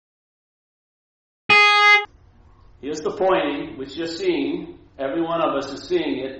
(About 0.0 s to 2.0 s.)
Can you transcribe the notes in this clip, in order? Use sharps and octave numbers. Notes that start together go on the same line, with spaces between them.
G#4